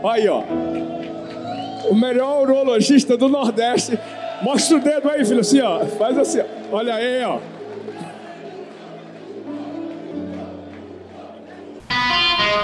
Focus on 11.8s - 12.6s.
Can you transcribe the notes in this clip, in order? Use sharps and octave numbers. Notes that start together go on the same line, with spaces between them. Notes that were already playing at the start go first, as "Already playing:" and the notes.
B3
F4
G#3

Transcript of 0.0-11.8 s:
Aí, ó. O melhor urologista do Nordeste. Mostra o dedo aí, filho, assim, ó. Faz assim, ó. Olha aí, ó.